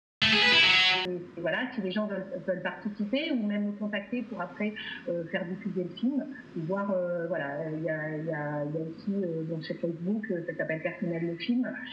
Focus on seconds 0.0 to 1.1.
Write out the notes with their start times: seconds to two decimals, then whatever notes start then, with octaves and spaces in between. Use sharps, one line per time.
0.22 A3
0.33 G#4
0.43 B4
0.53 E4
0.63 F#3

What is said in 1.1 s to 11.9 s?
Voilà, si les gens veulent, veulent, participer ou même nous contacter pour après euh, faire diffuser le film, voir, euh, voilà, il y a, y, a, y a, aussi euh, donc chez Facebook, euh, ça s'appelle Personnel le film.